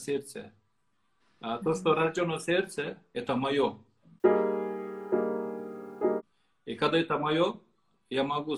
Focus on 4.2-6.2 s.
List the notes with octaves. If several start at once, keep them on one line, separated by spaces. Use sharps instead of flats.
G3 A#3 D#4 G#4
G3 A#3 D#4 G#4
G3 A#3 D#4 G#4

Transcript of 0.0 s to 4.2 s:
сердце. А то, что рождено в сердце, это мое.